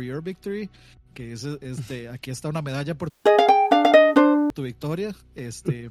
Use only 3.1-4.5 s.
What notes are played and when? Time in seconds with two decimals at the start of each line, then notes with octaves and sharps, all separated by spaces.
3.25 G#4 D#5
3.38 F5
3.48 G5
3.71 D4 F5
3.85 F5
3.94 D#5
4.16 D4 C5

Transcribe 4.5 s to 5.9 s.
tu victoria, este,